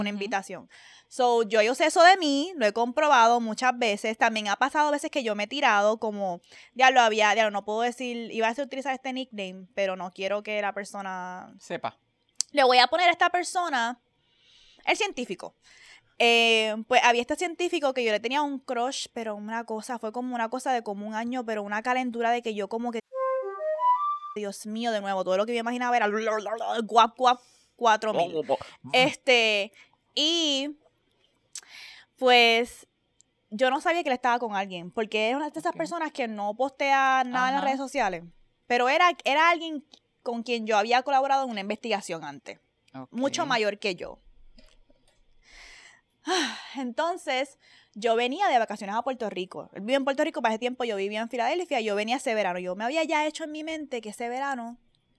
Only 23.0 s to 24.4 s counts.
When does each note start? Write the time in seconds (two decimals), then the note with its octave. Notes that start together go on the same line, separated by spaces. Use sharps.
23.13 C5
23.41 G4
23.57 D#5
23.77 B5
23.94 D6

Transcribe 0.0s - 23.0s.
una invitación. So, yo, yo sé eso de mí, lo he comprobado muchas veces. También ha pasado veces que yo me he tirado como, ya lo había, ya no puedo decir, iba a utilizar este nickname, pero no quiero que la persona Sepa. le voy a poner a esta persona, el científico. Eh, pues había este científico que yo le tenía un crush, pero una cosa, fue como una cosa de como un año, pero una calentura de que yo como que,